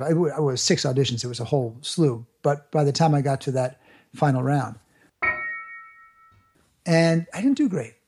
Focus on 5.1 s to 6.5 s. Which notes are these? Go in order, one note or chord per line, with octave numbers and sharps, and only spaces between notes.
E6 A#6 C#7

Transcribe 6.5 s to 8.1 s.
and I didn't do great.